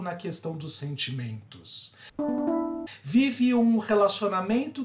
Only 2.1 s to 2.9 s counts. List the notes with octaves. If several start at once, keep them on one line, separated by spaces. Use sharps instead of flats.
D4
B3
D4
E4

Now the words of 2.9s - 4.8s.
Vive um relacionamento